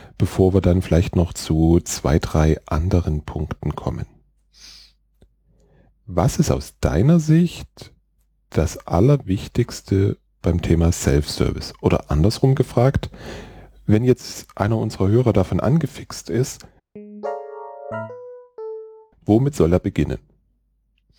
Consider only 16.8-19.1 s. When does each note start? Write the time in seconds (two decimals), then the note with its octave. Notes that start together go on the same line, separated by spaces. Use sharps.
16.96 G#3
17.23 G#4 A4 C#5 D5 F5 A#5
17.91 A2 E5 A#5 B5 F6
18.09 B4
18.58 A4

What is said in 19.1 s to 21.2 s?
womit soll er beginnen?